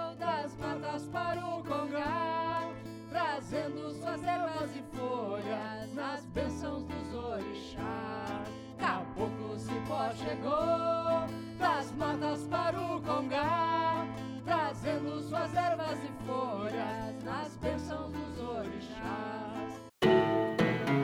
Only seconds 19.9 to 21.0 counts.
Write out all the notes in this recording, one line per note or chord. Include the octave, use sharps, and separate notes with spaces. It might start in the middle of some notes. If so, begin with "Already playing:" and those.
A2 D#3 A3 D#4 F#4
B2 E3 A3 D#4
C#3